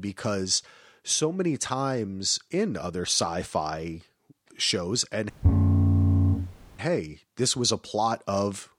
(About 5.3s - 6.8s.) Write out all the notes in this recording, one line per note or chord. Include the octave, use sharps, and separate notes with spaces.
F#2 A3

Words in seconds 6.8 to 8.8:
hey this was a plot of